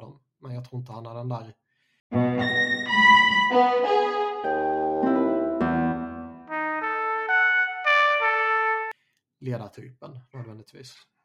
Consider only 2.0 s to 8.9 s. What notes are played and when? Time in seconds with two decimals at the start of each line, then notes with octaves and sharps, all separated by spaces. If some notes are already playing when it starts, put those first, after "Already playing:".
2.13 B2
2.43 A#6
2.91 B5
3.51 B3
3.86 G#4
4.44 D#2 G5
5.03 C4 E4
5.15 B4
5.60 E2
6.50 D#4
6.81 A4
7.29 F#5
7.86 D5
8.22 A4